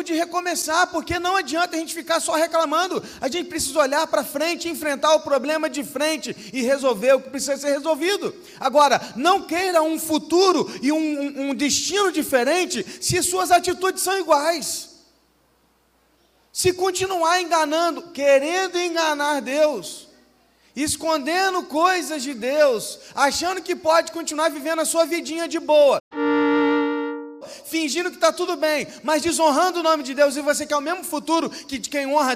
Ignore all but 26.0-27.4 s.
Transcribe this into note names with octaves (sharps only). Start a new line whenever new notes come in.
D4 A#4